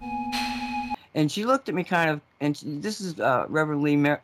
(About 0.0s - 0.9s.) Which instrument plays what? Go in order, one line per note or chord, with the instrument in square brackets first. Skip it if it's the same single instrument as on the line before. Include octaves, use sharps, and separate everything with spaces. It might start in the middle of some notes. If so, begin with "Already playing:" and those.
Already playing: [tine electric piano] A#3 B3 [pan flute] G#5
[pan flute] G#5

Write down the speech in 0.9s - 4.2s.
And she looked at me kind of, and she, this is uh, Reverend Lee, Mer-